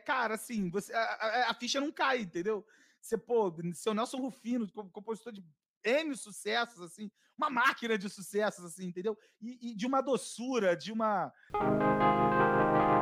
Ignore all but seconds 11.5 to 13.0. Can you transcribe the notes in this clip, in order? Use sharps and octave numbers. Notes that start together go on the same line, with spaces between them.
G#4
C3 D#3 G#3 G4 A#4
G#4 C5
F4 G#4
C5
G4 A#4
D#4 G4
G4
F4 G#4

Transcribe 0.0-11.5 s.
Cara, assim, você, a, a, a ficha não cai, entendeu? Você, pô, seu Nelson Rufino, compositor de N sucessos, assim, uma máquina de sucessos, assim, entendeu? E, e, de uma doçura, de uma,